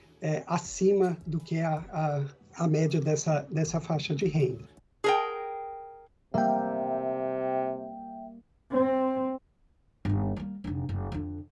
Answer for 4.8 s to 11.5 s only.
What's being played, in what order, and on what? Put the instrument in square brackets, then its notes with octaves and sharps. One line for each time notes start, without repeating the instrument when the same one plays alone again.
[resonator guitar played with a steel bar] G#4 A#4 G5
[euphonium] C3 [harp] G3 A#3 [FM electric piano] E5 G5
[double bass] C4
[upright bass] G1 D#2
G3 A#3
F1 D3
F#1
F2 D3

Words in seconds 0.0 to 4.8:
é, acima do que é a, a, a média dessa, dessa faixa de renda.